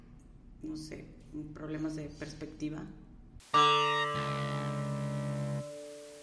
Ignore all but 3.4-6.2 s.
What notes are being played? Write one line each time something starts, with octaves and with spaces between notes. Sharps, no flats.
D3 A#5 D6
C#2